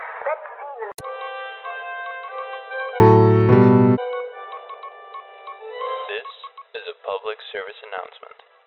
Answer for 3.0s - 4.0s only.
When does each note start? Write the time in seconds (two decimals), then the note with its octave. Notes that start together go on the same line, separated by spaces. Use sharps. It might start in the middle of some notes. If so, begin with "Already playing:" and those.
Already playing: A2 F#3 A4
3.49 B2 G3